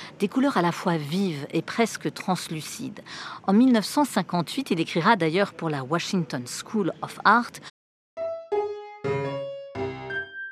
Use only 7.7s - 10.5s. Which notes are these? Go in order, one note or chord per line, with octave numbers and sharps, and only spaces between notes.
E5
G#4
C#3
C#5
C2
G6